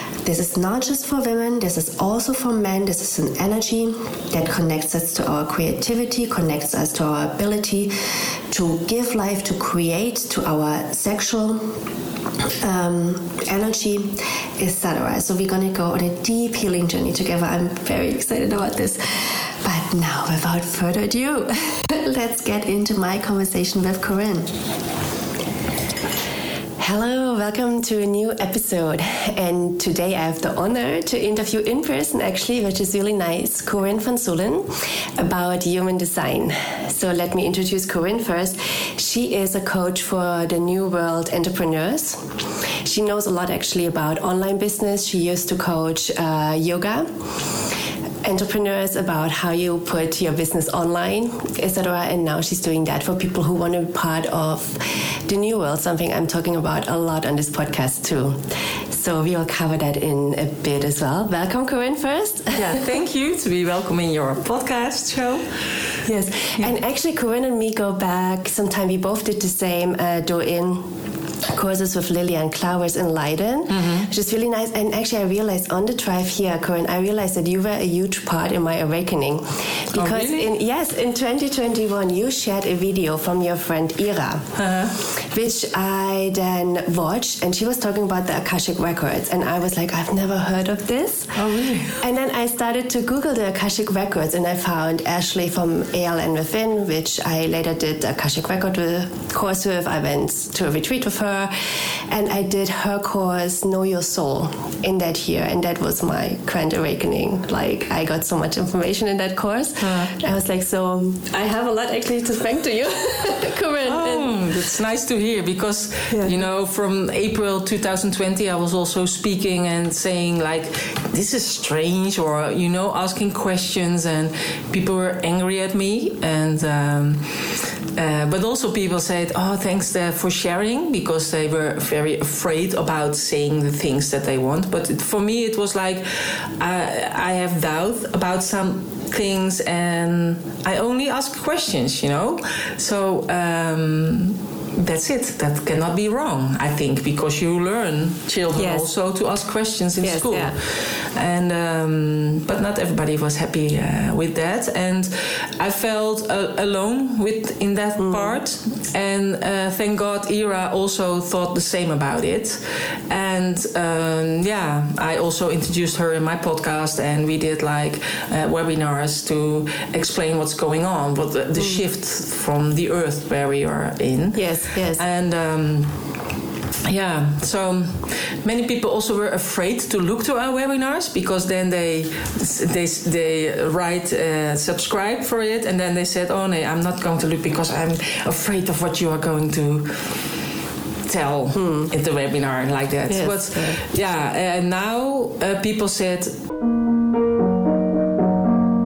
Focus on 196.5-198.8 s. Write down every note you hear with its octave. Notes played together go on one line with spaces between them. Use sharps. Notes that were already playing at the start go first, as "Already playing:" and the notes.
Already playing: D#4 B4
A#3
A#3
A#3 A#4
F#3
D#4
D#4
F#3
A#3